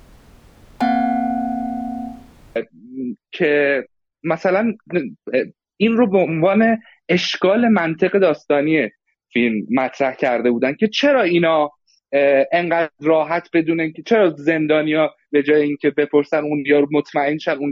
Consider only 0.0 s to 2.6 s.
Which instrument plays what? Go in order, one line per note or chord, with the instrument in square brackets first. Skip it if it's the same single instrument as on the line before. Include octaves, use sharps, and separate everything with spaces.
[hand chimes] A#3 C4 F5 F#5 G#5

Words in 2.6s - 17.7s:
که مثلا این رو به عنوان اشکال منطق داستانی فیلم مطرح کرده بودن که چرا اینا انقدر راحت بدونن که چرا زندانیا به جای اینکه بپرسن اون یا مطمئن شن اون